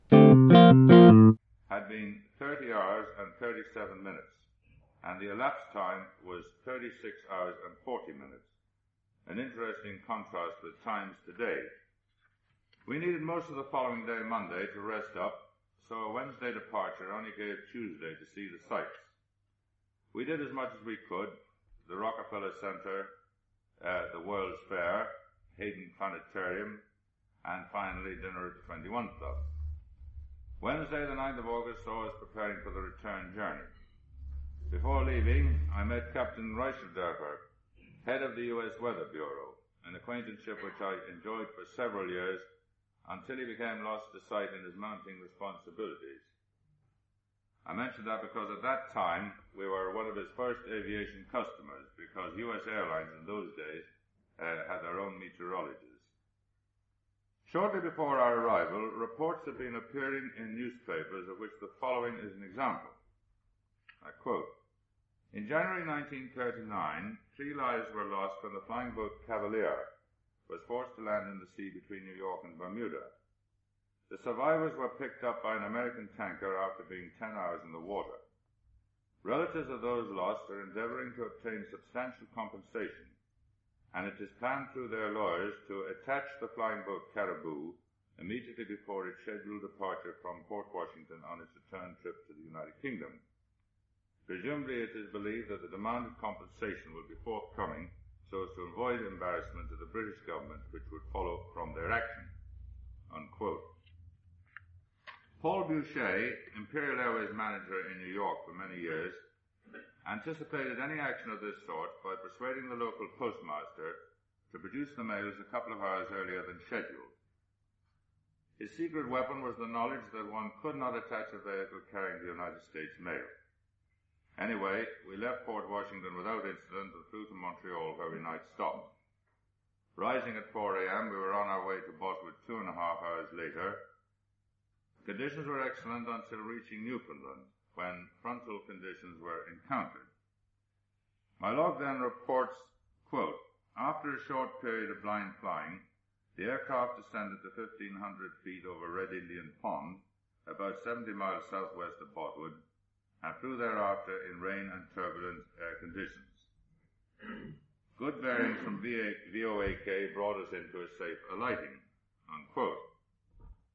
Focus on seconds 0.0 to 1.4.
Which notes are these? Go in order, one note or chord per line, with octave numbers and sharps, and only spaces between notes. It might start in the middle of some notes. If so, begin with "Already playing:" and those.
D3 A3 C4 G4
C3
F3 A#3 F4
C3
F3 A#3 F4
A2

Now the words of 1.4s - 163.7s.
had been 30 hours and 37 minutes, and the elapsed time was 36 hours and 40 minutes. An interesting contrast with times today. We needed most of the following day, Monday, to rest up, so a Wednesday departure only gave Tuesday to see the sights. We did as much as we could, the Rockefeller Center, uh, the World's Fair, Hayden Planetarium, and finally dinner at the 21 Club. Wednesday, the 9th of August, saw us preparing for the return journey. Before leaving, I met Captain Reichelderfer, head of the U.S. Weather Bureau, an acquaintanceship which I enjoyed for several years until he became lost to sight in his mounting responsibilities. I mention that because at that time we were one of his first aviation customers because U.S. Airlines in those days uh, had their own meteorologists. Shortly before our arrival, reports had been appearing in newspapers of which the following is an example. I quote, In January 1939, three lives were lost when the flying boat Cavalier was forced to land in the sea between New York and Bermuda. The survivors were picked up by an American tanker after being 10 hours in the water. Relatives of those lost are endeavoring to obtain substantial compensation, and it is planned through their lawyers to attach the flying boat Caribou immediately before its scheduled departure from Port Washington on its return trip to the United Kingdom. Presumably it is believed that the demanded compensation will be forthcoming so as to avoid embarrassment to the British government which would follow from their action. Unquote. Paul Boucher, Imperial Airways manager in New York for many years, anticipated any action of this sort by persuading the local postmaster to produce the mails a couple of hours earlier than scheduled. His secret weapon was the knowledge that one could not attach a vehicle carrying the United States mail. Anyway, we left Port Washington without incident and flew to Montreal where we night stopped. Rising at 4 a.m., we were on our way to Botwood two and a half hours later Conditions were excellent until reaching Newfoundland, when frontal conditions were encountered. My log then reports, quote, after a short period of blind flying, the aircraft descended to 1500 feet over Red Indian Pond, about 70 miles southwest of Botwood, and flew thereafter in rain and turbulent air conditions. Good bearings from VOAK brought us into a safe alighting, unquote.